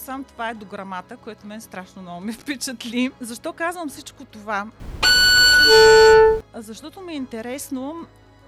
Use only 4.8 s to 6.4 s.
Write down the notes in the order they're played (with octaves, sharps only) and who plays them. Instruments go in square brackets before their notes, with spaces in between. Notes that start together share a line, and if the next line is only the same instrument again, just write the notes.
[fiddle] F#6
[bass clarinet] A4